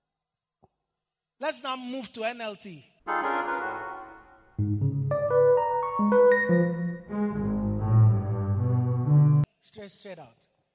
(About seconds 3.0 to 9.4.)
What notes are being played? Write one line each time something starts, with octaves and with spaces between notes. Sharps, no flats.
G3 D#4 F4 G#4 A4
C#4 D4 F4 G#4 A#4
C#4 F4 A#4 B4
A2 F#4
G#2
C#3
D5
B4
A#5
C#6
G#3
B4
A#6
F3
G#3
G#1
A2
G2
B2
D3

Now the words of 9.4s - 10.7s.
Straight, straight out.